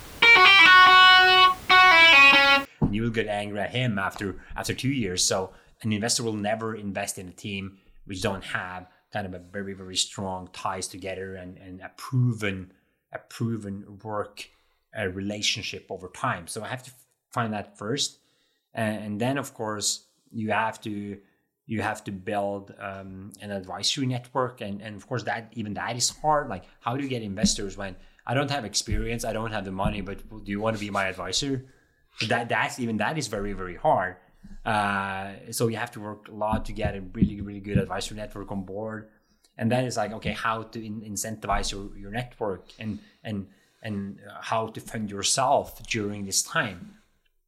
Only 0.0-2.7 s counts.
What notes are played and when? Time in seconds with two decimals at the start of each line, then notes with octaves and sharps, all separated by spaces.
0.23 A#4
0.36 F#4
0.45 G4
0.59 E4
0.65 F#4
0.87 F#4
1.71 F#4
1.91 E4
2.13 C#4
2.33 C#4